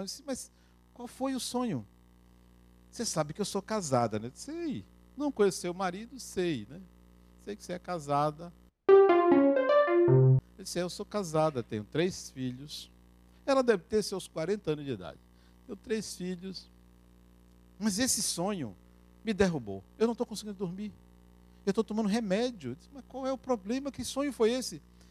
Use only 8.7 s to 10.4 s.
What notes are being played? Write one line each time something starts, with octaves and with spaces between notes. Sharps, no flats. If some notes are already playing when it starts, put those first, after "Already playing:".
G4
F4
C#4
C5
D5
F4
C3